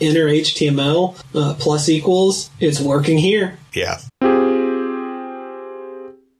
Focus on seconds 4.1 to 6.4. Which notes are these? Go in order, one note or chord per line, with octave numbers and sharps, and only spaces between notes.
C4 F4 G4 G#4